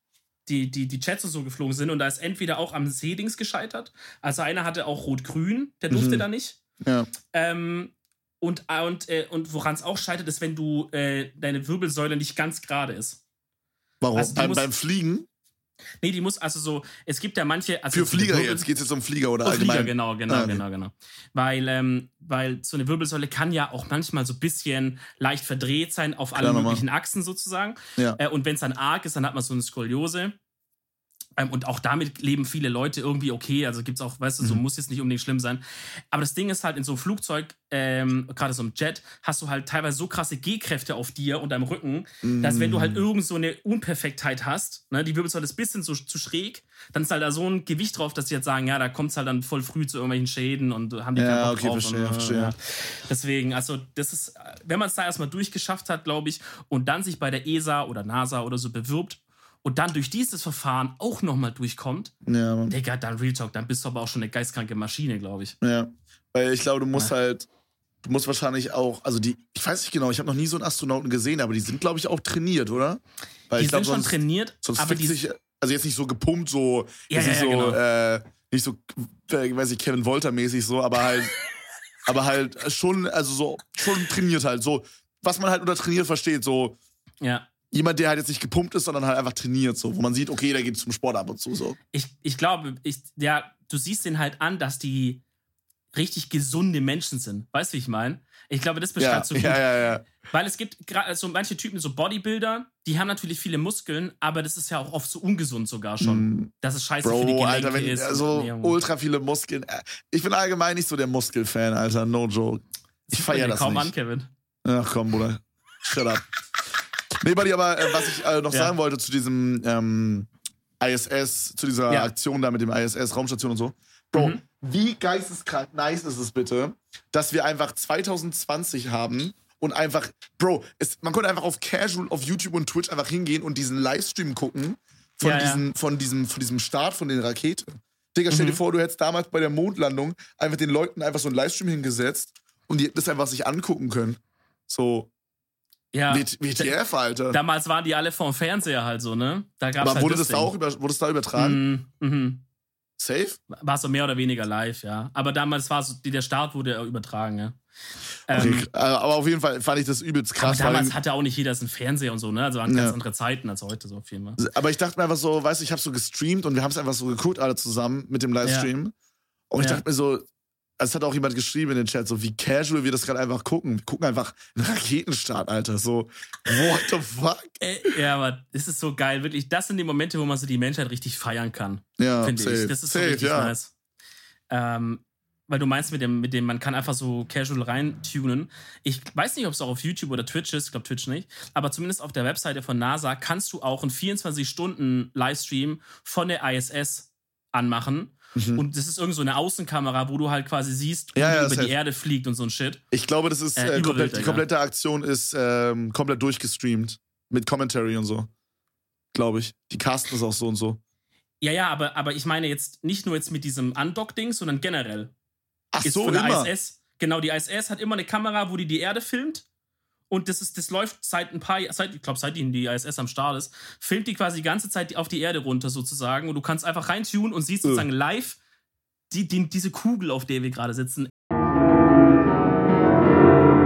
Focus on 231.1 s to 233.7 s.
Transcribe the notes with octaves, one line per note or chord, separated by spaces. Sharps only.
D#2
C#3
E3
D#2
C#3 E3
C3
D#3 F#3
C3
D#3 F#3
F#1
F2 D3 G3 A#3
F#1
D3 G3 A#3